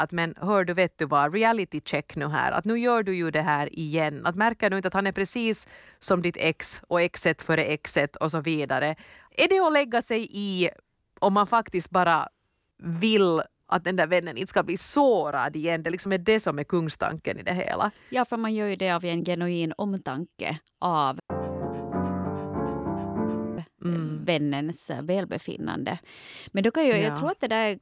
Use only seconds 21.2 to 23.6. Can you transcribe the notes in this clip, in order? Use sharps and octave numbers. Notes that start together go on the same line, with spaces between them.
F2 D3 G3 C4
C#3 F3 A3 C#4
F#2 C#3 F#3 B3 D4
G2 D3 G3
D2 C#3 F3 A3 C#4
G2 E3 G3
A2 F3 A3 D4